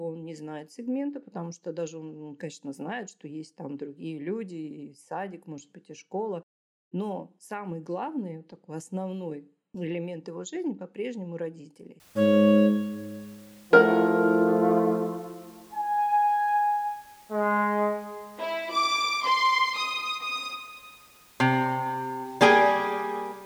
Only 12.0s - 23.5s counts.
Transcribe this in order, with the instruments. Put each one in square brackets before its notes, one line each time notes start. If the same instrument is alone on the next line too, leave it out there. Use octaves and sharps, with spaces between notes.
[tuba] G#2 [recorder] C#5
[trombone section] F3 A3 F4 [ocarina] E4 [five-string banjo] A#4 F#5
[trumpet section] G#5
G#3
[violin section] E4
D6
C6
D#6
D#6
[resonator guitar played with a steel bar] C3
G3 A#3 G#4 G#5